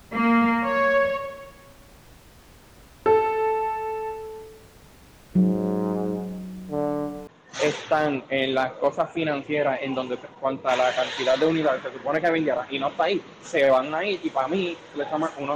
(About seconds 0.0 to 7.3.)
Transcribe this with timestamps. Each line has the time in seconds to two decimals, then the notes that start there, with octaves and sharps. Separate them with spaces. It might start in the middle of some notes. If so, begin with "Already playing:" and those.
0.13 A#3
0.63 C#5
3.06 A4
5.35 G#2 F#3
6.70 D3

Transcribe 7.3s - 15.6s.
están en las cosas financieras en donde cuanta la cantidad de unidades se supone que vendiera y no está ahí, se van a ir y para mí le llama uno